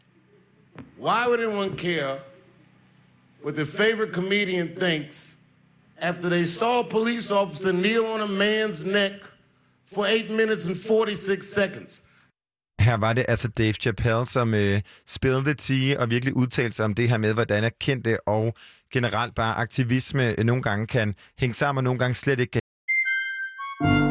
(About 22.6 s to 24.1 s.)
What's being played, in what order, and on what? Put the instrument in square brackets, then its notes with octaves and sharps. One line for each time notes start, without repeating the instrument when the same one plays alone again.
[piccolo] C7
G6
C#6
[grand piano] G1 D3 [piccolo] F5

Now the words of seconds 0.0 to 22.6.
Why would anyone care what their favorite comedian thinks after they saw a police officer kneel on a man's neck for 8 minutes and 46 seconds? Her var det altså Dave Chappelle, som øh, spillede tige og virkelig udtalte sig om det her med, hvordan er kendte og generelt bare aktivisme øh, nogle gange kan hænge sammen, og nogle gange slet ikke kan